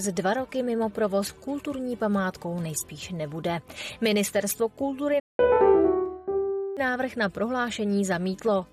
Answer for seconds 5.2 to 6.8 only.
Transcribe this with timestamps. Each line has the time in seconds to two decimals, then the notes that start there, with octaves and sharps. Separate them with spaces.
5.39 B4
5.52 A4
5.61 G4
5.74 E4
5.84 F#4
6.28 G4